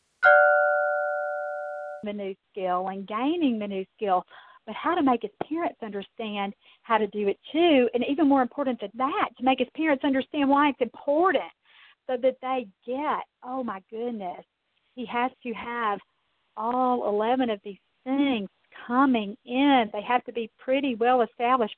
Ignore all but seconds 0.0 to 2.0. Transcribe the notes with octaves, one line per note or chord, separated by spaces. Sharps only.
D5 F#5 F6 F#6